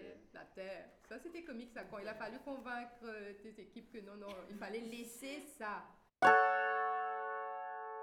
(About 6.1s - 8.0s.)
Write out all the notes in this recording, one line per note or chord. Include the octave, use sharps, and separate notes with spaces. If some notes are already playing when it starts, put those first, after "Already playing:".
A4 C#5 F#5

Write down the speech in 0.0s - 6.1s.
la terre. Ça, c'était comique, ça. Quand il a fallu convaincre euh, tes équipes que non, non, il fallait laisser ça.